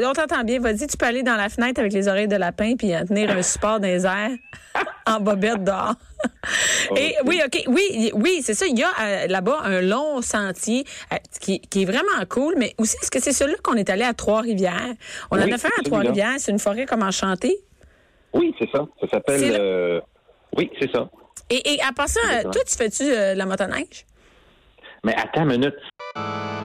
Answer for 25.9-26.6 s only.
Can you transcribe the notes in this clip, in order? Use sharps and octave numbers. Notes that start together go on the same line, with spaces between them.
B4 D5
G#2 E3 A3 D5 F#5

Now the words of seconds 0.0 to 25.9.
On t'entend bien. Vas-y, tu peux aller dans la fenêtre avec les oreilles de lapin puis euh, tenir un support dans les airs en bobette dehors. Et oui, ok, oui, oui, c'est ça. Il y a euh, là-bas un long sentier euh, qui, qui est vraiment cool, mais aussi est-ce que c'est celui qu'on est allé à Trois-Rivières? On en a fait un à celui-là. Trois-Rivières. C'est une forêt comme enchantée. Oui, c'est ça. Ça s'appelle. Euh, Oui, c'est ça. Et, et à part ça, toi, tu fais-tu la motoneige? Mais attends une minute.